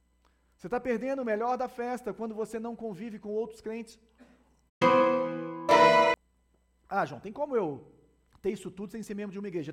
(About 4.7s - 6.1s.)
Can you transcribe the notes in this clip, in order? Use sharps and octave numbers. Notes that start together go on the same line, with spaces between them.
E3 B3 C5
A#3 E4 B4 D5 E5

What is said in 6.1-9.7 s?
Ah, João, tem como eu ter isso tudo sem ser membro de uma igreja?